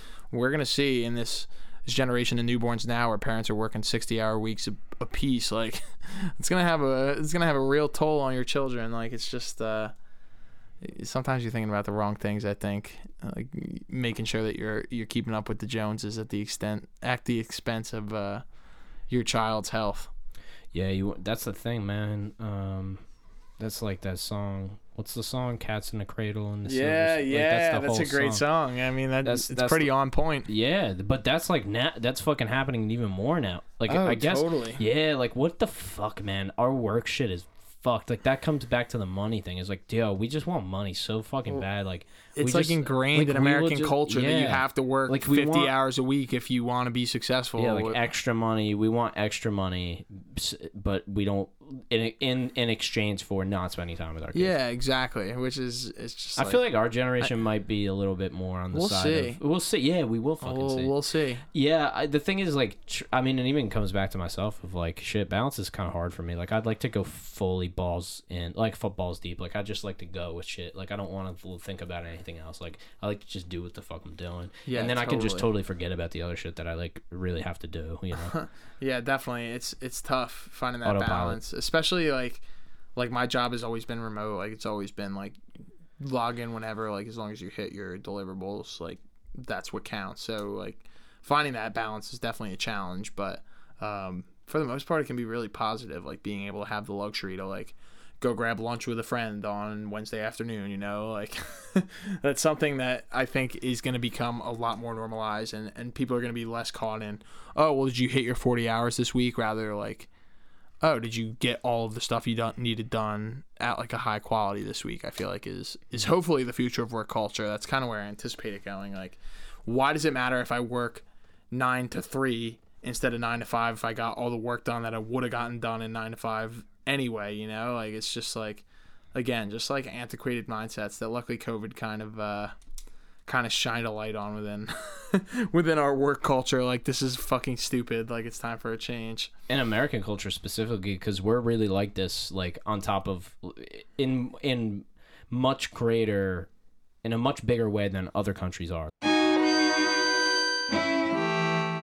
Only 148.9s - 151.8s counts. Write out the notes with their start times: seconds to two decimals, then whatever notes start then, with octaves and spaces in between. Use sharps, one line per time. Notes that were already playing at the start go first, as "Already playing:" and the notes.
149.04 D#4 F#4 G#5
149.41 B4 G6
150.70 C#4 E4
151.14 E3 A3 G4